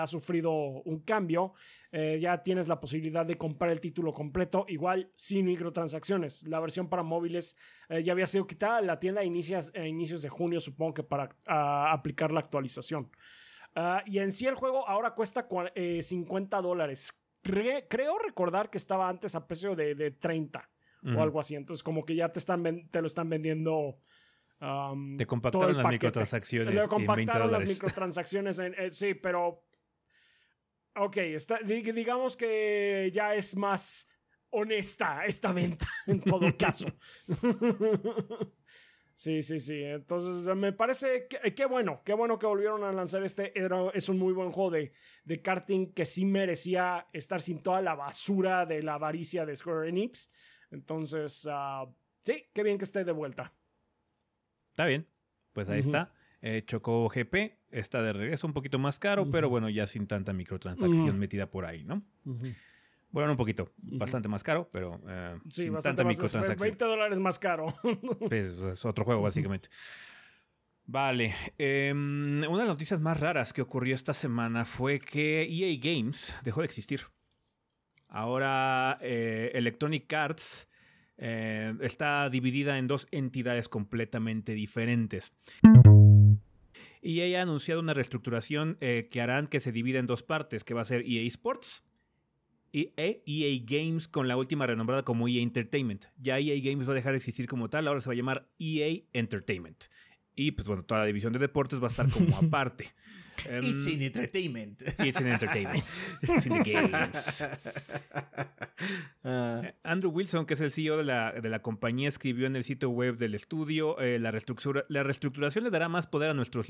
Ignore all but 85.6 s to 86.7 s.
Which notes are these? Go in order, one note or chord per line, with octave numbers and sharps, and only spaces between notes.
A3
B2
G#2